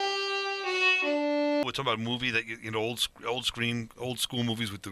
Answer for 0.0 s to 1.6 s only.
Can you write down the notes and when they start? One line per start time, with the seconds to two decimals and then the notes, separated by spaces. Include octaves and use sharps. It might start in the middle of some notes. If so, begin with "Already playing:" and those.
Already playing: G4
0.65 F#4
1.03 D4